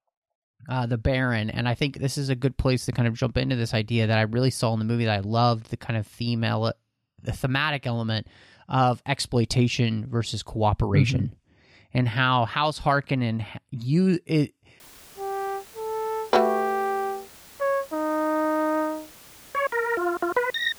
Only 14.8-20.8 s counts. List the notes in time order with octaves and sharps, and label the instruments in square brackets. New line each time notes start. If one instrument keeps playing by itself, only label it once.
[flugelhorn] G4
A4
[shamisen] A3 F#4 B4 [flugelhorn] G4
[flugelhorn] C#5
D#4
[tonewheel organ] C#5
A#4
F4
F4
B4
A#6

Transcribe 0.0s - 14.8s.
uh, the Baron, and I think this is a good place to kind of jump into this idea that I really saw in the movie that I loved the kind of theme ele- the thematic element of exploitation versus cooperation, and how House Harkonnen you it